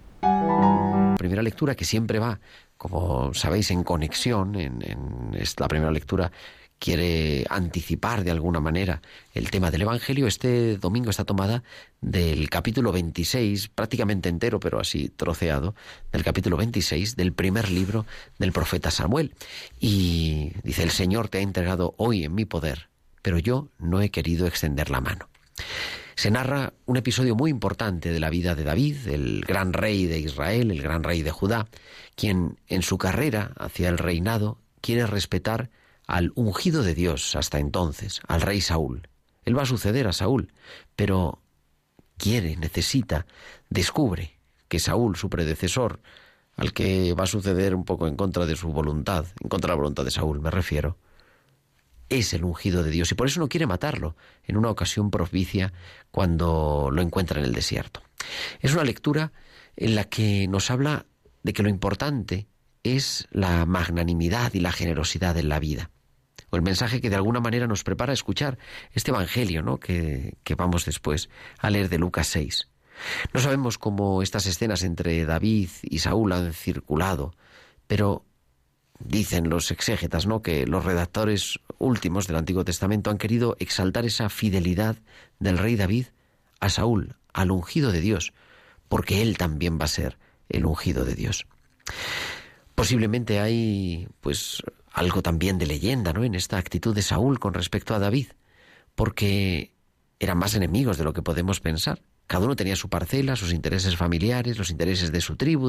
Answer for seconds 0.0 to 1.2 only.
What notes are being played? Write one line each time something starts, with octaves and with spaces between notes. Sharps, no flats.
G3 F#5 G#5
E3
A5 B5
G2 G#5 A#5
G2
G3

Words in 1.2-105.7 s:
primera lectura que siempre va, como sabéis, en conexión, en, la primera lectura quiere anticipar de alguna manera el tema del Evangelio, este domingo está tomada del capítulo 26, prácticamente entero, pero así troceado, del capítulo 26 del primer libro del profeta Samuel. Y dice, el Señor te ha entregado hoy en mi poder pero yo no he querido extender la mano. Se narra un episodio muy importante de la vida de David, el gran rey de Israel, el gran rey de Judá, quien en su carrera hacia el reinado quiere respetar al ungido de Dios hasta entonces, al rey Saúl. Él va a suceder a Saúl, pero quiere, necesita, descubre que Saúl, su predecesor, al que va a suceder un poco en contra de su voluntad, en contra de la voluntad de Saúl, me refiero, es el ungido de Dios y por eso no quiere matarlo en una ocasión propicia cuando lo encuentra en el desierto. Es una lectura en la que nos habla de que lo importante es la magnanimidad y la generosidad en la vida. O el mensaje que de alguna manera nos prepara a escuchar este Evangelio ¿no? que, que vamos después a leer de Lucas 6. No sabemos cómo estas escenas entre David y Saúl han circulado, pero dicen los exégetas, ¿no? que los redactores últimos del Antiguo Testamento han querido exaltar esa fidelidad del rey David a Saúl, al ungido de Dios, porque él también va a ser el ungido de Dios. Posiblemente hay pues algo también de leyenda, ¿no? en esta actitud de Saúl con respecto a David, porque eran más enemigos de lo que podemos pensar. Cada uno tenía su parcela, sus intereses familiares, los intereses de su tribu,